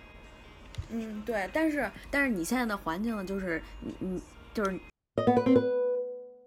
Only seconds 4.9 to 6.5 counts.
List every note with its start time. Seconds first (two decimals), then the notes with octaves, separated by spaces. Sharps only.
5.18 D#5
5.27 B3
5.37 B4
5.46 C4
5.56 B4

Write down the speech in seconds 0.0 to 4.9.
嗯，对，但是但是你现在的环境呢，就是你你就是